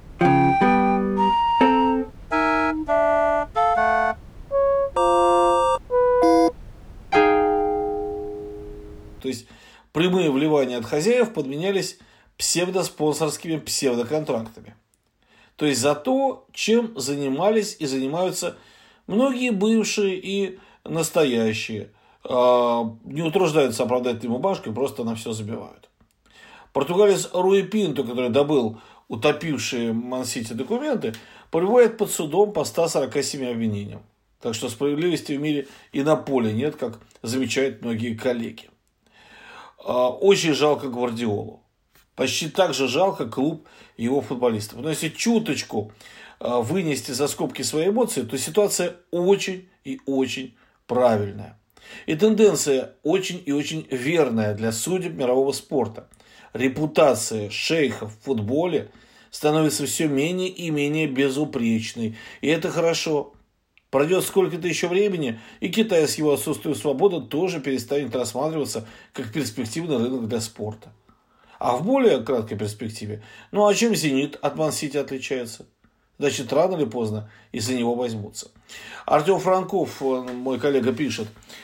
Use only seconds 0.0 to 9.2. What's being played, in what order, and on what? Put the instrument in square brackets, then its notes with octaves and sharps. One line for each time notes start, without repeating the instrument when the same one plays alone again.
[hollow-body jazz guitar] C#3 F3 [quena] G5
[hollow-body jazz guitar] G3 B3
[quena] A#5
[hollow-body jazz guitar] C4 A4
[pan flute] D#4 [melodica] A#4 E5 G#5
[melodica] D4 [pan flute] E5
[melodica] A4 [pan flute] F5
[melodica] A3 F#5
[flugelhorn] C#5
[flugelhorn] F4 [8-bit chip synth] C5 A#5 D6
[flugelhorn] B4
[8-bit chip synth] E4 F5
[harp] D#4 G#4 F5 G5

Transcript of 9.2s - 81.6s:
То есть прямые вливания от хозяев подменялись псевдоспонсорскими псевдоконтрактами. То есть за то, чем занимались и занимаются многие бывшие и настоящие. А, не утруждаются оправдательной бумажкой, просто на все забивают. Португалец Руи Пинто, который добыл утопившие Мансити документы, пребывает под судом по 147 обвинениям. Так что справедливости в мире и на поле нет, как замечают многие коллеги. А, очень жалко Гвардиолу. Почти так же жалко клуб его футболистов. Но если чуточку а, вынести за скобки свои эмоции, то ситуация очень и очень правильная. И тенденция очень и очень верная для судеб мирового спорта. Репутация шейхов в футболе– становится все менее и менее безупречной. И это хорошо. Пройдет сколько-то еще времени, и Китай с его отсутствием свободы тоже перестанет рассматриваться как перспективный рынок для спорта. А в более краткой перспективе, ну а чем «Зенит» от Ман-Сити отличается? Значит, рано или поздно из-за него возьмутся. Артем Франков, мой коллега, пишет–